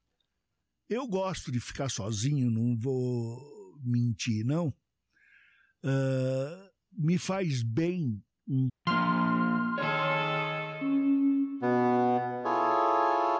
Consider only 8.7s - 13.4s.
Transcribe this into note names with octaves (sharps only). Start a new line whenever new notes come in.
F3 A#3 C6 F6
D#3 G#4 A4 C#5
C#4
B2 B3
E4 F4 G#4 A4 C#5